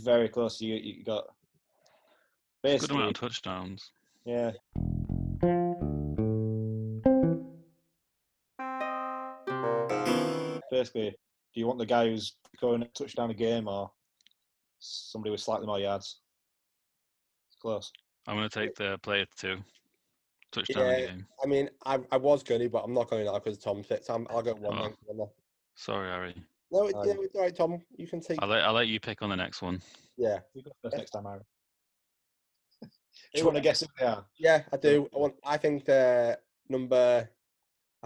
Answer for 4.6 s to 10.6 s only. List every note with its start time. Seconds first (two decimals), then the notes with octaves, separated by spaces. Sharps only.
4.76 E1
5.09 F1
5.43 F3
5.81 D2
6.18 A2
7.06 C4
7.23 E3
8.59 C4
8.80 D#5
9.47 C3 G4
9.63 A#2
9.90 G#2 F3 E6 F6
10.06 D#3 E3 B3 C#4 E4 F4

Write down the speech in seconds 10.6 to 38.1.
Basically, do you want the guy who's going a touchdown a game or somebody with slightly more yards? It's close. I'm going to take the player two. Touchdown Yeah. game. I mean, I, I was going to, but I'm not going to now because Tom fits. I'm, I'll go one. Oh. then, more. Sorry, Harry. No, it, Oh, yeah, it's all right, Tom. You can take. I'll let, I'll let you pick on the next one. Yeah, You go first next time, Aaron. Do you want to guess who they are? yeah, I do. I want. I think the number. I